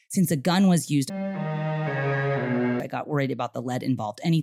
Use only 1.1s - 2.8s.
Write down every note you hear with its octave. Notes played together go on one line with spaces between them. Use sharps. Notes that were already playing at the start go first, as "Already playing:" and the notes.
Already playing: G3
D#3
C#3
B2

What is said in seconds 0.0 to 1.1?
Since a gun was used,